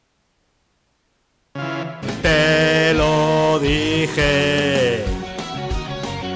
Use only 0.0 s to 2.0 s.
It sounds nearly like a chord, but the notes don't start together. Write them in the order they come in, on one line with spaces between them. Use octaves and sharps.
C#3 F4 E3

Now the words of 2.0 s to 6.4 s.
Te lo dije.